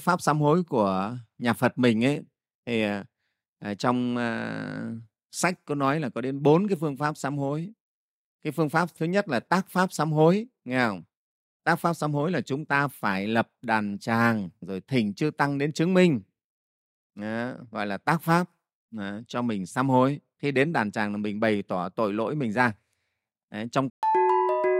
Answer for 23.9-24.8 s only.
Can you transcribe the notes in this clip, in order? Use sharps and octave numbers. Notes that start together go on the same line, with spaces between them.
A5
F#4
B5
D#5
F#4